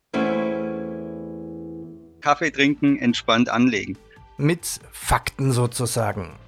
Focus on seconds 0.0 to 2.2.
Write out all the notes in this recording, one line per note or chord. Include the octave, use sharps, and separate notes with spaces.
E2 A3 C4 C#4 E4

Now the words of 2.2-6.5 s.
Kaffee trinken, entspannt anlegen. Mit Fakten sozusagen.